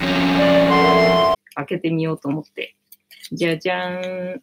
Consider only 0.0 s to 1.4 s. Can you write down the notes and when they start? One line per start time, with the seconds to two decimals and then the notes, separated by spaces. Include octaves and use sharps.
0.01 F2 C#4
0.38 D5
0.70 A4 F#5 C6
0.82 A#4 E5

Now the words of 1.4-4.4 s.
開けてみようと思って。じゃじゃーん。